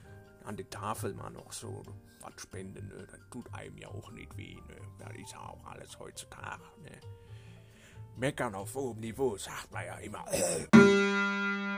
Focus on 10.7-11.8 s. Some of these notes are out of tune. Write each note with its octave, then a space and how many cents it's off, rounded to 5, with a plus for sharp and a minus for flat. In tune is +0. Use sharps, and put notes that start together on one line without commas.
G3 +25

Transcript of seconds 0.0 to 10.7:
an der Tafel mal noch so was spenden. Ne? Das tut einem ja auch nicht weh. Ne? Das ist ja auch alles heutzutage. Ne? Meckern auf hohem Niveau, sagt man ja immer.